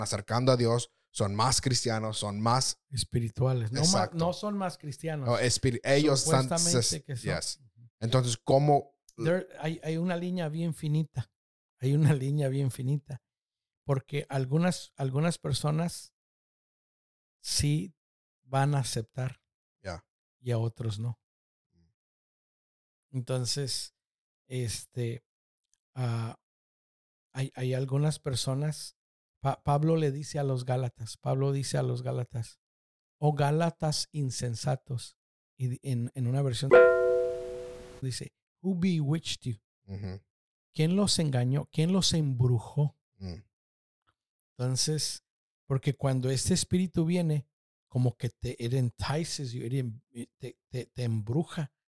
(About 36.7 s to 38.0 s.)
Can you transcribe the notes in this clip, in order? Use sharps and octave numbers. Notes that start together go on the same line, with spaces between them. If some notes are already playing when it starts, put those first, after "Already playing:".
F#4 B4 E5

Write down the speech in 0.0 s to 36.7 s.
acercando a Dios, son más cristianos, son más espirituales, no, no son más cristianos. ellos están... Entonces, ¿cómo? hay, hay una línea bien finita, hay una línea bien finita, porque algunas, algunas personas sí van a aceptar y a otros no. Mm. Entonces, este, uh, hay, hay, algunas personas, Pablo le dice a los Gálatas, Pablo dice a los Gálatas, oh Gálatas insensatos, y en, en una versión